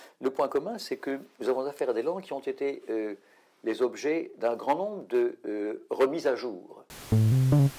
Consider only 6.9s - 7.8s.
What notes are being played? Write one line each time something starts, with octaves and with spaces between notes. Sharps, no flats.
A2
C3
D3
C#3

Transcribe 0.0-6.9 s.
Le point commun, c'est que nous avons affaire à des langues qui ont été euh, les objets d'un grand nombre de euh, remises à jour